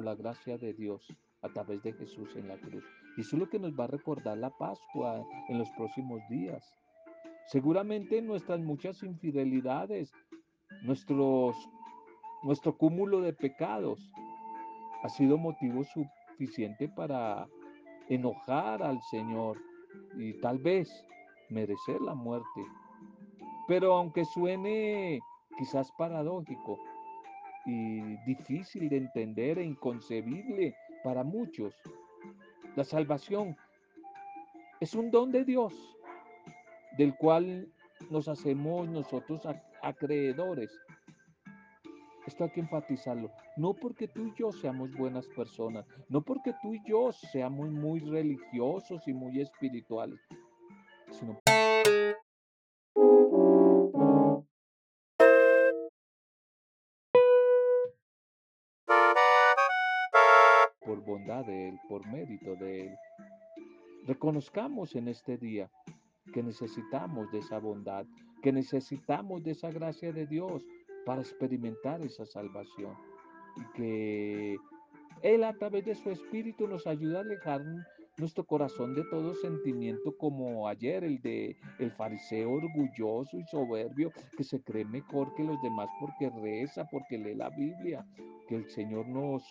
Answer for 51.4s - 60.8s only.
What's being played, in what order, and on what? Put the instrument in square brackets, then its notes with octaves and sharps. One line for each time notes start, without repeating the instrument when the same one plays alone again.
[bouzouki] A3
G#3
[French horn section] B3 C4 D#4 G#4
F#3 C#4 D4 E4 F4 G4
D3 D#3 G#3 C#4
[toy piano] E4 A#4 E5 [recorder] C5
[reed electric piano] B4
[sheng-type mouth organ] F4 A4 A#4 D5
B4 D5 F#5 A#5
C#5 G5 D#6
F#5
A4 A#4 C#5 E5 F5